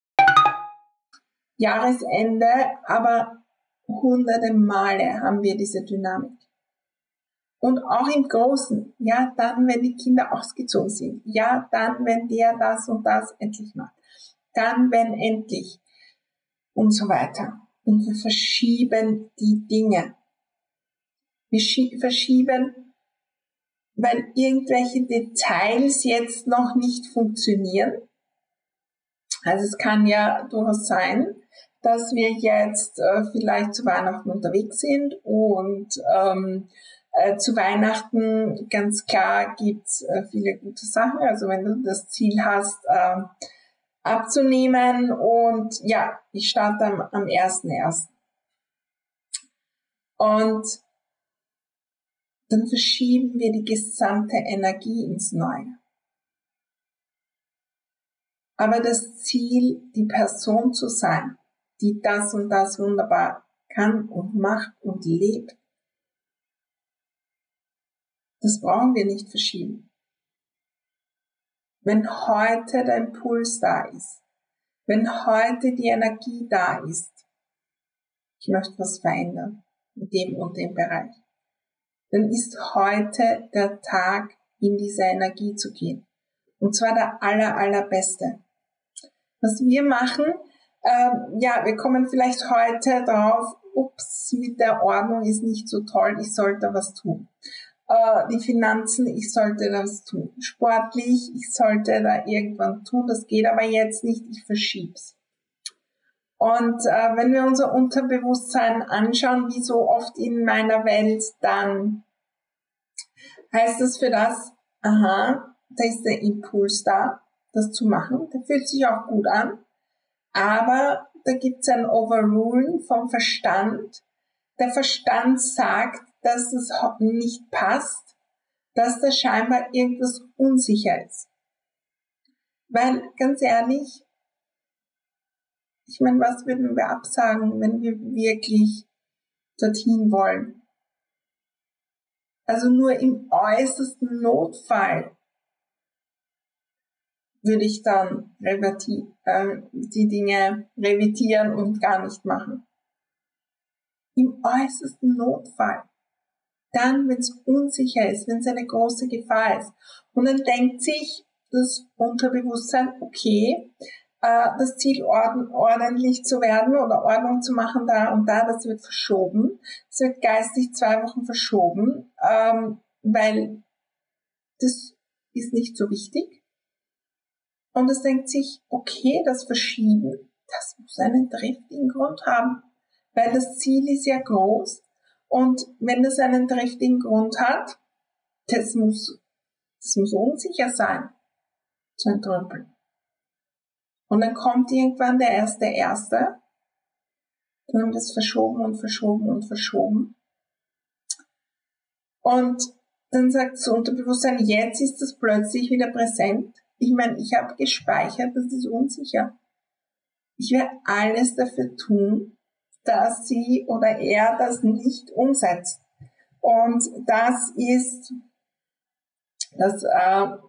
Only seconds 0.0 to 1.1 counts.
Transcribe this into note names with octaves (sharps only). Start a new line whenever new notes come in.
G5
F#6
D#6
G#5